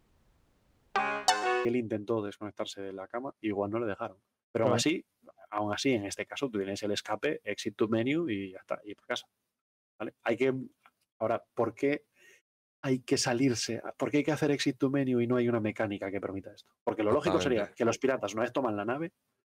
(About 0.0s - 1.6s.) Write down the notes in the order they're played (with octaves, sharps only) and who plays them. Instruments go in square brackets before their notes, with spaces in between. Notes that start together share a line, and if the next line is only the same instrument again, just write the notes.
[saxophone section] C#3 G#3 [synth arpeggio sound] G4
[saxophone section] G#2 C5 [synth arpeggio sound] F#5 A5
[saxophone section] B3 F#4